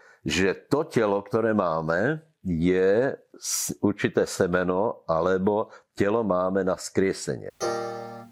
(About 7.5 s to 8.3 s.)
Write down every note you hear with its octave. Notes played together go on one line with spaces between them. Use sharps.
A#2 G3 D#5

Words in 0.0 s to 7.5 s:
že to telo, ktoré máme, je určité semeno, alebo telo máme na skriesenie.